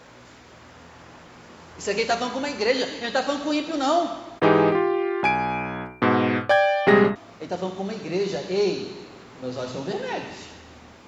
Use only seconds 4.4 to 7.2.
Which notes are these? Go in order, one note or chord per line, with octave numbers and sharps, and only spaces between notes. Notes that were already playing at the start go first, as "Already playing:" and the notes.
G#2 E3 G#3 D#4 G4 G#4
F4 G4
B1 G#5 D7
G#2 B2
D5 G5 G#6
A#1 C3 G3 G#3 G#4 A#6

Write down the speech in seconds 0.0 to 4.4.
Isso aqui está falando com uma igreja. Ele não está falando com ímpio, não.